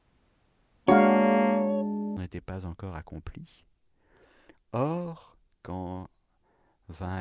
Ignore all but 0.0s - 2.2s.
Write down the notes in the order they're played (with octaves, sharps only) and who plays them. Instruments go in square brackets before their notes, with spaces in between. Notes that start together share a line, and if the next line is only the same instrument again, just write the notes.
[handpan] G#3 D4 [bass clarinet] A#3 [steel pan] F#4 F5 [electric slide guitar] C#5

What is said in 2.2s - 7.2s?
n'étaient pas encore accomplis. Or, quand vint